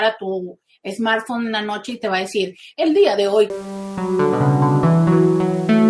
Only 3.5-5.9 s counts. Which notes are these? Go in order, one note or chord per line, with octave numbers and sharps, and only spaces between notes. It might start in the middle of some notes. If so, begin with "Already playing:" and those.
Already playing: G3
F#3
D3
B2
C#3
D3
E3
F#3
E3
F#3
A3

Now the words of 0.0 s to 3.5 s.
a tu smartphone en la noche y te va a decir, el día de hoy